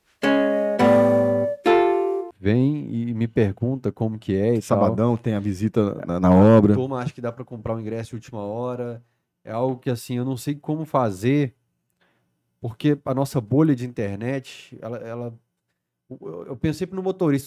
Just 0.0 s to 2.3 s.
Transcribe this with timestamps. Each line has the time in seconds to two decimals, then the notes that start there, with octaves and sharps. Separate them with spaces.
0.23 G#3 C#4 D#5
0.79 A2 G3 B3 D5
1.66 F4 G4 A4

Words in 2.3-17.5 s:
vem e me pergunta como que é e tal. Sabadão tem a visita na, na obra. turma acha que dá para comprar o ingresso de última hora. É algo que assim, eu não sei como fazer, porque a nossa bolha de internet, ela, ela eu penso sempre no motorista